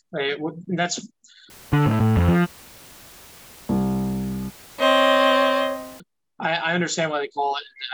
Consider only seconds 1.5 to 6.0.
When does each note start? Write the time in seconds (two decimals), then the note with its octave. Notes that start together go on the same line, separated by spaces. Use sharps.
1.73 D3
1.86 A2
2.00 A2
2.17 F2
2.28 F3
3.69 C2
4.79 C4 C#5 D#5